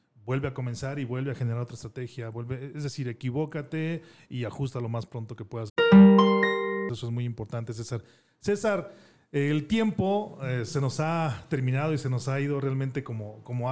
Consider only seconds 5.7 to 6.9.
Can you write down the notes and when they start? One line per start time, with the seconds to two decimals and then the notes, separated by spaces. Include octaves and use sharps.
5.78 A#4
5.92 G3
6.18 C6
6.43 A#6